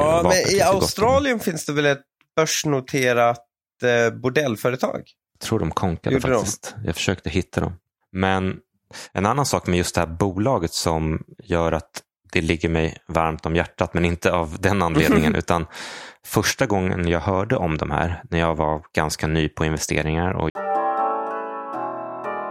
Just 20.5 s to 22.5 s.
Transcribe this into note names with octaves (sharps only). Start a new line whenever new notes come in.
G3 A4 A#4 G5
C4 E4 C#5
A3 C#4
B4 E5
B2 E3 F#4 C5
G#3 A#4 D5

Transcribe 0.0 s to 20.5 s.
Ja, men i Australien finns det väl ett börsnoterat eh, bordellföretag. Jag tror de konkade Gjorde faktiskt. De? Jag försökte hitta dem. Men en annan sak med just det här bolaget som gör att det ligger mig varmt om hjärtat, men inte av den anledningen, utan första gången jag hörde om de här, när jag var ganska ny på investeringar och